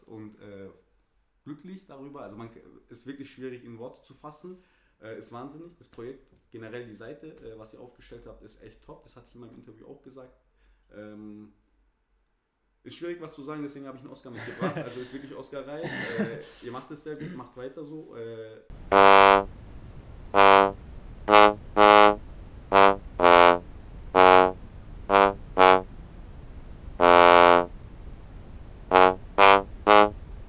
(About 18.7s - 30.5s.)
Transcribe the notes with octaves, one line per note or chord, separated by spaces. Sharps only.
G2
G2
G#2
G#2
G2
F2
F#2
G2
F#2
F2
F#2
G2
G#2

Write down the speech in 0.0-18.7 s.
und äh, glücklich darüber. Also man ist wirklich schwierig in Worte zu fassen. Äh, ist wahnsinnig. Das Projekt, generell die Seite, äh, was ihr aufgestellt habt, ist echt top. Das hatte ich in meinem Interview auch gesagt. Ähm, ist schwierig was zu sagen, deswegen habe ich einen Oscar mitgebracht. Also ist wirklich Oscar-reif. Äh, ihr macht es sehr gut, macht weiter so. Äh,